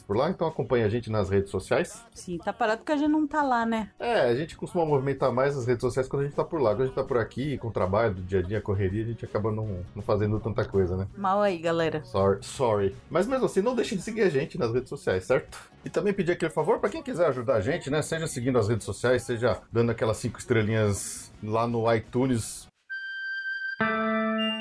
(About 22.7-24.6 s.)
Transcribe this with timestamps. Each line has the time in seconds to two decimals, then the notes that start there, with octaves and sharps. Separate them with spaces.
22.90 G6
23.81 A3 D6
24.38 F7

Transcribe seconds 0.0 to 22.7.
por lá, então acompanha a gente nas redes sociais. Sim, tá parado porque a gente não tá lá, né? É, a gente costuma movimentar mais as redes sociais quando a gente tá por lá. Quando a gente tá por aqui, com o trabalho do dia a dia, correria, a gente acaba não, não fazendo tanta coisa, né? Mal aí, galera. Sorry, sorry. Mas mesmo assim, não deixe de seguir a gente nas redes sociais, certo? E também pedir aquele favor para quem quiser ajudar a gente, né? Seja seguindo as redes sociais, seja dando aquelas cinco estrelinhas lá no iTunes.